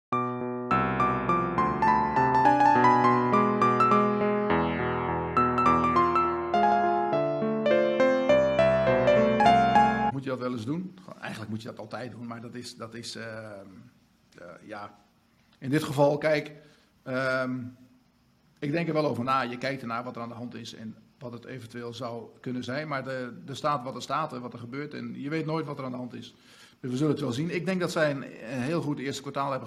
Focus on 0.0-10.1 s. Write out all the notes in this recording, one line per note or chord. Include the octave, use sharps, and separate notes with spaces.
B2 D6
B2
C2 E6
B2 D6
F3 D6
D2 C6
A5
D2 B5
C3 A5
A5
D4 G#5
G#5
A5
B2
B5
B2 C6
G#3 D6
B2 D6
E6
G#3 D6
G#3
E2
B2
E2
B2 E6
E6
E2 D6
D6
F4 C6
E6
F4
G#3 F5
G#5
F5
F4
D3 E5
A3
D5
F4 C5
C4 C5
C2 D5
C2 E5
B2 C5
D5
A3
G#5
C2 F5
A3 G#5